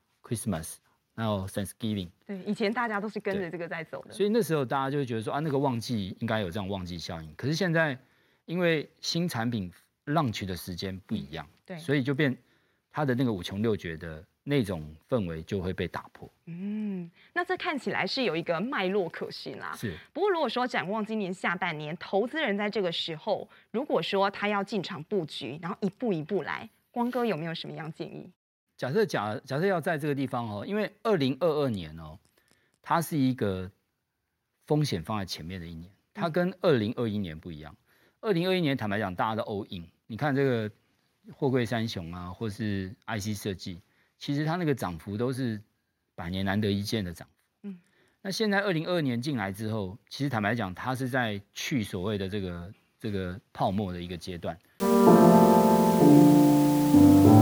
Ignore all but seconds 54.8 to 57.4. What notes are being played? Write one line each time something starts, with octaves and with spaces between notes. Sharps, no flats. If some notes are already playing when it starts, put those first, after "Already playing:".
Already playing: G3 A#3
F3 A3
D3 F3
G2
A2